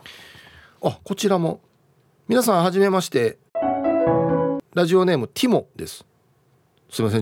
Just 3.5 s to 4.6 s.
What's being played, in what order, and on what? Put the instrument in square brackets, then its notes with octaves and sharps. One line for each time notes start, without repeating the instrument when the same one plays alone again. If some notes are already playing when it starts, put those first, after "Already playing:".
[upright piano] E5
[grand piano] C#4 [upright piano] F#5
[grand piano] E4 [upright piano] E5
[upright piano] B4
[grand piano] E3 [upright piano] C#5
[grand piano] C#4 [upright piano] B4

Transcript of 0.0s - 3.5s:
あこちらも。皆さんはじめまして。